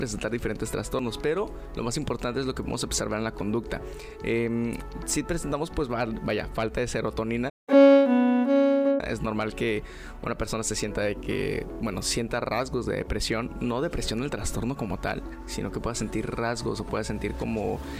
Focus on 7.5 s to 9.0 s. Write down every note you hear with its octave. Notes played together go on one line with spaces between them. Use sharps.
C#4
B3
C#4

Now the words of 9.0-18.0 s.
es normal que una persona se sienta de que, bueno, sienta rasgos de depresión, no depresión del trastorno como tal, sino que pueda sentir rasgos o pueda sentir como...